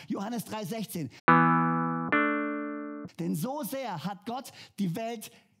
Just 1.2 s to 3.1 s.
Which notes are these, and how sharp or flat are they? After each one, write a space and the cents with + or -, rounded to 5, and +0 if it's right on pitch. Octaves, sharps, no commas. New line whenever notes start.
E3 +0 B3 +0
A3 +0 D4 +0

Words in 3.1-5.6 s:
Denn so sehr hat Gott die Welt